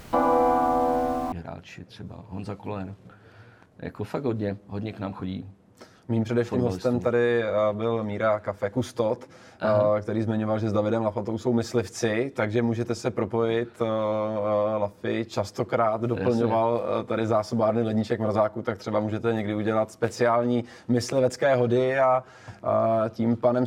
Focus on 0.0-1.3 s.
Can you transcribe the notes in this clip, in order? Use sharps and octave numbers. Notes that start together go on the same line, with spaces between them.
E3 B3 C4 D4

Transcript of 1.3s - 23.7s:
hráči, třeba Honza Kuler. Jako fakt hodně, hodně k nám chodí. Mým především hostem tady eh, byl Míra Kafe Kustot, Aha. který zmiňoval, že s Davidem Lafatou jsou myslivci, takže můžete se propojit. Eh, Lafy častokrát doplňoval tady zásobárny ledníček mrazáku, tak třeba můžete někdy udělat speciální myslivecké hody a, a tím panem